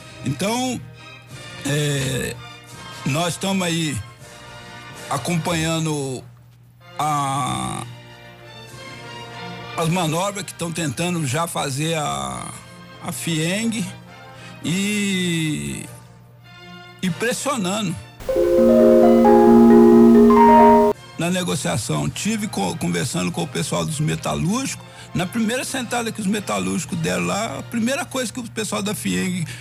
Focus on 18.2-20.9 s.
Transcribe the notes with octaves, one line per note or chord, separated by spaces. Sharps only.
C5
F4 G#4
C5
A#3 C5
D#5
F4 G#4 C5
C5
A#3 F5
F4 G#4 G#5
A#3
F4 G#4
A#3
G#4
C6
A#3 A#5
D#5
G#4 F5